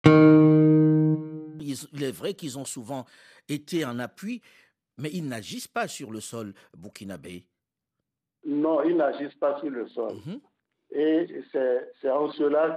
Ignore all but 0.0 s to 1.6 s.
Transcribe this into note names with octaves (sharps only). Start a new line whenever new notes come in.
D#3